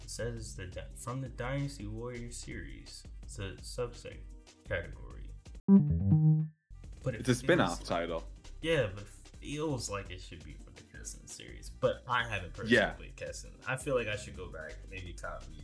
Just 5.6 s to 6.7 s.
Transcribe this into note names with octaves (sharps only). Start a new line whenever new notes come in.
G3
D3
E2
G2
D#3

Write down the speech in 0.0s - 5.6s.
It says it's the from the Dynasty Warriors series. It's a subset category.